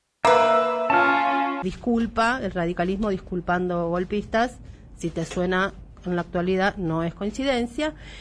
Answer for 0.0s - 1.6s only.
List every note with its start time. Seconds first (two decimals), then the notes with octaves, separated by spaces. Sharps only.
0.25 A#3 B4 E5
0.90 C#4 F4 A5 F6